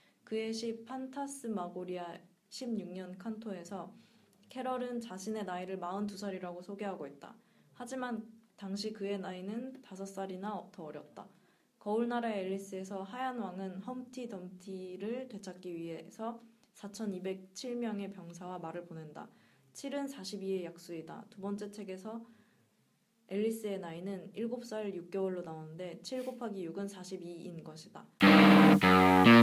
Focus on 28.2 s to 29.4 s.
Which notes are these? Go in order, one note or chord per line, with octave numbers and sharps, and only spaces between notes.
G2 D#3
F#2
A#2